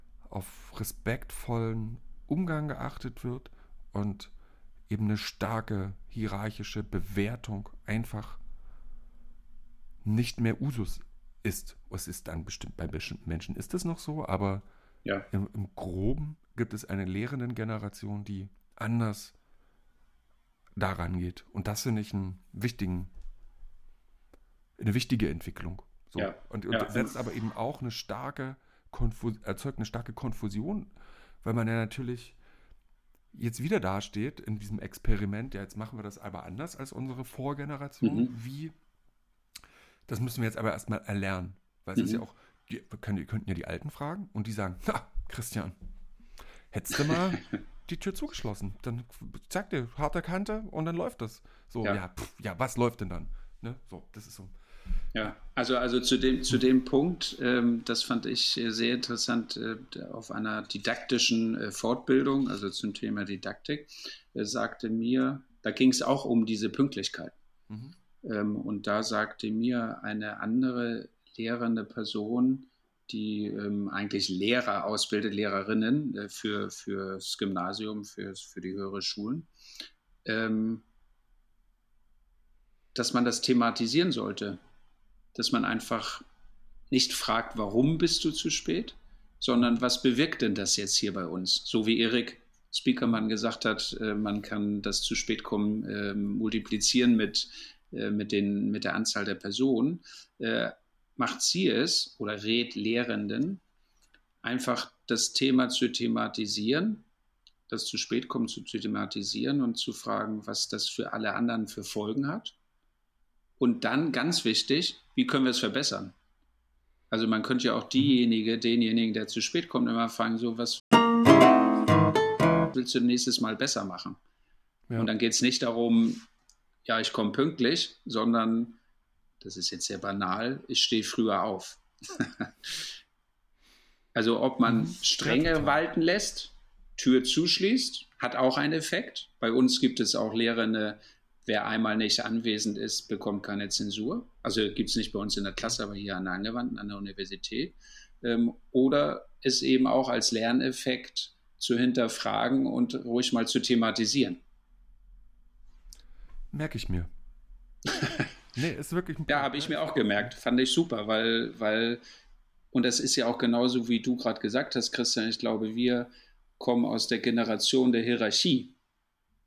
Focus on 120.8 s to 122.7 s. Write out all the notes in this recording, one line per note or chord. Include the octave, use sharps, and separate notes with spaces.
A#3 A#5
G#2 C#3 G3 E4 C6
A3 C4 D#4 E4 F#5
G#2 D#3 E3
A4
C#2 E3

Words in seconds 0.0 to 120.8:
auf respektvollen Umgang geachtet wird und eben eine starke hierarchische Bewertung einfach nicht mehr Usus ist. Es ist dann bestimmt, bei bestimmten Menschen ist es noch so, aber ja. im, im Groben gibt es eine lehrenden Generation, die anders daran geht. Und das finde ich einen wichtigen, eine wichtige Entwicklung. So. Ja. Und, und ja. setzt aber eben auch eine starke, Konfus erzeugt eine starke Konfusion, weil man ja natürlich jetzt wieder dasteht in diesem Experiment, ja, jetzt machen wir das aber anders als unsere Vorgeneration. Mhm. Wie, das müssen wir jetzt aber erstmal erlernen. Weil es mhm. ist ja auch, die, können, die könnten ja die Alten fragen und die sagen, na, Christian, hättest du mal die Tür zugeschlossen. Dann zeig dir harte Kante und dann läuft das. So, ja, ja, pff, ja was läuft denn dann? Ne? So, das ist so. Ja, also, also zu, dem, zu dem Punkt, ähm, das fand ich sehr interessant, äh, auf einer didaktischen äh, Fortbildung, also zum Thema Didaktik, äh, sagte mir, da ging es auch um diese Pünktlichkeit. Mhm. Ähm, und da sagte mir eine andere lehrende Person, die ähm, eigentlich Lehrer ausbildet, Lehrerinnen äh, für fürs Gymnasium, für, für die höhere Schulen, ähm, dass man das thematisieren sollte, dass man einfach nicht fragt, warum bist du zu spät, sondern was bewirkt denn das jetzt hier bei uns? So wie Erik Speakermann gesagt hat, äh, man kann das zu spät kommen äh, multiplizieren mit, äh, mit, den, mit der Anzahl der Personen. Äh, macht sie es oder rät Lehrenden, einfach das Thema zu thematisieren, das zu spät kommt zu thematisieren und zu fragen, was das für alle anderen für Folgen hat. Und dann ganz wichtig, wie können wir es verbessern? Also man könnte ja auch diejenige, denjenigen, der zu spät kommt, immer fragen, so, was